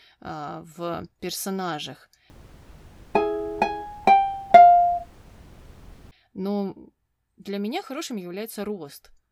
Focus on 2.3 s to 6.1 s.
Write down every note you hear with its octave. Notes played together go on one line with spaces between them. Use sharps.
E4 G#4 G#5
G#5
G5
F5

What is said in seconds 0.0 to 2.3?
а, в персонажах,